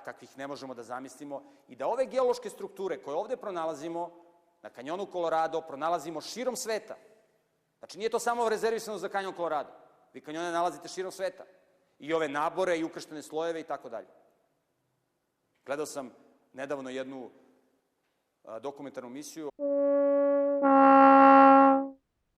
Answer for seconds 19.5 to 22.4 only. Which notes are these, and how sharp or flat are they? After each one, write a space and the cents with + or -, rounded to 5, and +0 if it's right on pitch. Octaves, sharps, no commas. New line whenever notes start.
C#4 +30
C#4 -35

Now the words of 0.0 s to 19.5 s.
kakvih ne možemo da zamislimo i da ove geološke strukture koje ovde pronalazimo na kanjonu Colorado pronalazimo širom sveta. Znači, nije to samo rezervisano za kanjon Colorado. Vi kanjone nalazite širom sveta. I ove nabore, i ukrštene slojeve i tako dalje. Gledao sam nedavno jednu dokumentarnu misiju